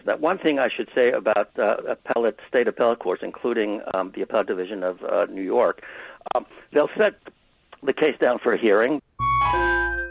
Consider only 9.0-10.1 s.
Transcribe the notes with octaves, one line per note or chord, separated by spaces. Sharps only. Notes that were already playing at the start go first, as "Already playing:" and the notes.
A#1 B2 C#6
G#5 B5
A1 F4 C5 G6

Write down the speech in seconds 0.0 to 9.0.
That one thing I should say about uh, appellate state appellate courts, including um, the appellate division of uh, New York, um, they'll set the case down for a hearing.